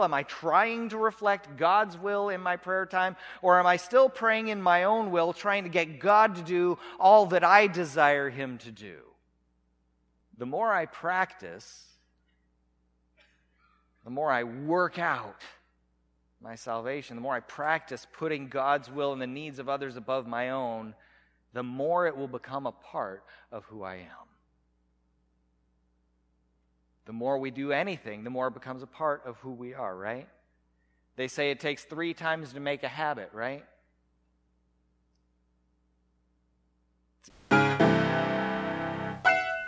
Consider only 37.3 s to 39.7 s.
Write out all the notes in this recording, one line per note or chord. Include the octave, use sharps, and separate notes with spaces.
G#2 C#3 G#5 F6 D7
G2 C3 E3 A3
E5 F#5 F#6 C7 E7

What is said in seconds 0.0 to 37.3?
Am I trying to reflect God's will in my prayer time? Or am I still praying in my own will, trying to get God to do all that I desire Him to do? The more I practice, the more I work out my salvation, the more I practice putting God's will and the needs of others above my own, the more it will become a part of who I am. The more we do anything, the more it becomes a part of who we are, right? They say it takes three times to make a habit, right? It's